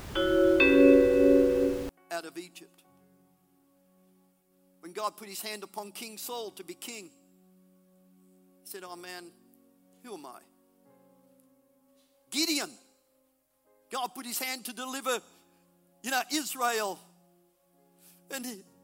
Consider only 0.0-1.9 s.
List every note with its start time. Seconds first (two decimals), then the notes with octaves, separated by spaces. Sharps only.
0.15 E4 F#4 C#5
0.60 C#4 F#4 G4 B4 C#5